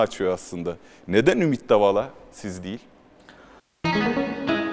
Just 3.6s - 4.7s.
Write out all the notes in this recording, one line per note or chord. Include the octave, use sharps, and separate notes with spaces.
E3 D#4
C#4
G#3
B3
A#3
C#4
G#3 E4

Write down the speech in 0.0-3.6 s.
açıyor aslında. Neden Ümit Davala siz değil?